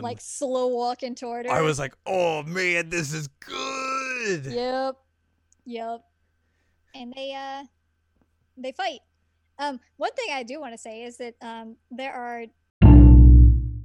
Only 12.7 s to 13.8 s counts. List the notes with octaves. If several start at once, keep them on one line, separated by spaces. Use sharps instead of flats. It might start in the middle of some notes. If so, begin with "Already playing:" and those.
B1 A2 D#3 D4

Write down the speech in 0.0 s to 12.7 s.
Like slow walking toward her. I was like, "Oh man, this is good." Yep. Yep. And they uh they fight. Um one thing I do want to say is that um there are